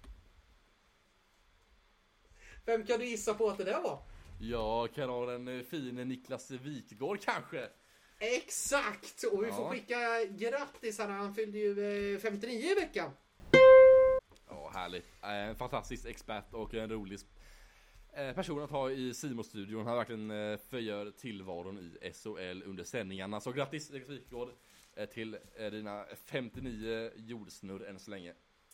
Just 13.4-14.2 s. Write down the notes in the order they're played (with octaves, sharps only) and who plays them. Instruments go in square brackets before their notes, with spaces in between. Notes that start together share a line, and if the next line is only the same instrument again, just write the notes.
[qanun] C5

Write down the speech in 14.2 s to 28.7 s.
Ja, härligt. Eh, En fantastisk expert och en rolig eh, person att ha i Simon-studion. Han verkligen eh, förgör tillvaron i SHL under sändningarna. Så grattis Niklas Wikgård eh, till eh, dina 59 jordsnurr än så länge.